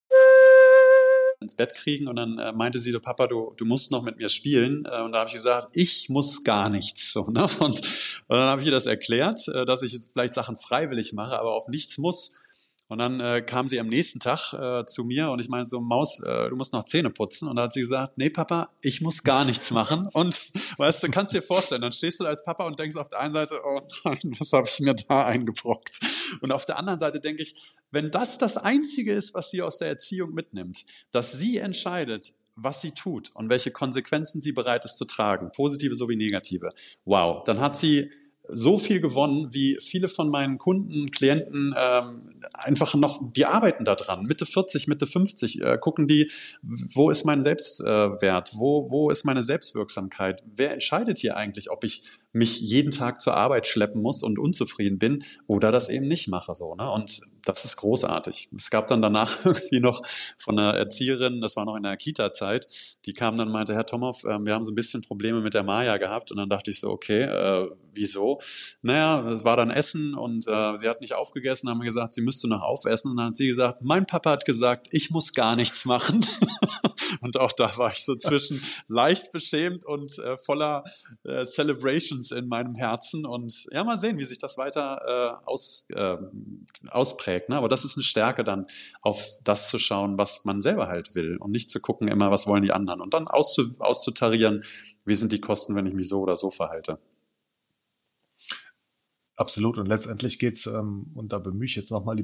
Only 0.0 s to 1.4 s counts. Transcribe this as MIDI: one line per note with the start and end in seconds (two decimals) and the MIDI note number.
0.12 1.29 72